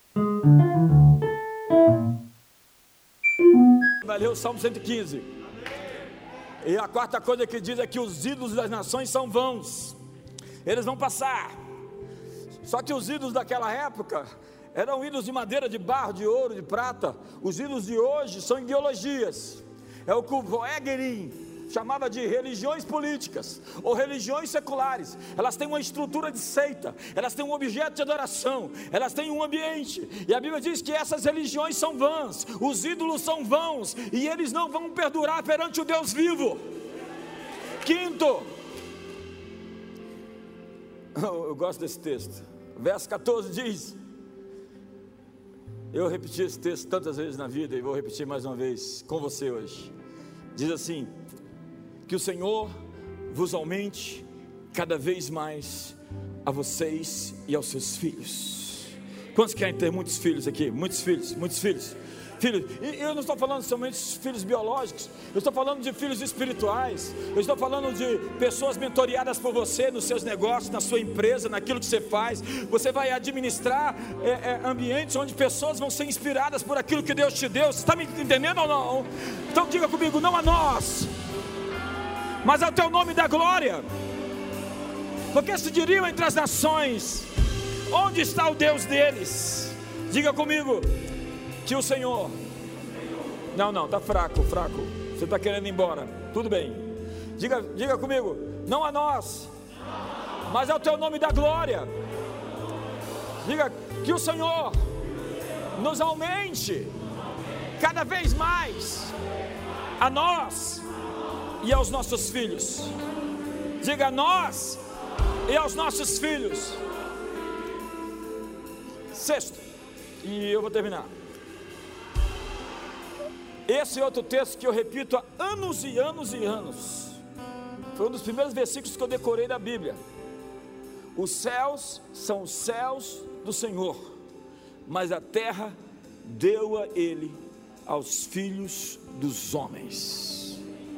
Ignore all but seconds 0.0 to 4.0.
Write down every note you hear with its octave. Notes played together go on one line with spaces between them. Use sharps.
G#3
D3
F4
E3
D2
A4
E4
A#2
D7
F4
B3
G#6